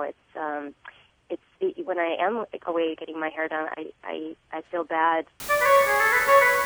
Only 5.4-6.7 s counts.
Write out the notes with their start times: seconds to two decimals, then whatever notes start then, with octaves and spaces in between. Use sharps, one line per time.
5.49 D5
5.61 B4
5.65 C#5
5.87 G#4
6.00 A4
6.12 B4
6.28 C#5
6.41 B4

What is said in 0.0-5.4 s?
It's um, it's it, when I am away getting my hair done, I I I feel bad